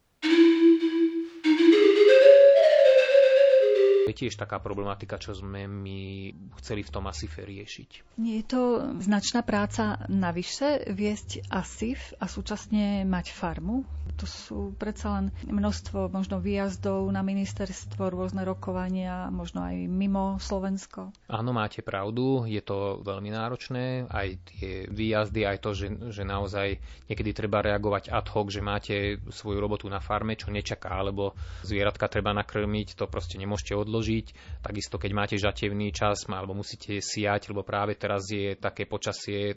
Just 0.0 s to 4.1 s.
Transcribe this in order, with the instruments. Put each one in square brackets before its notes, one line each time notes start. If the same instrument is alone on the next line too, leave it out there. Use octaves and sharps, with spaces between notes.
[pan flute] D#4
E4
E4
D#4
E4
G#4
G4
G#4
C5
C#5
E5
D#5
D5
C#5
C5
C5
C#5
C5
C#5
C5
G#4
G4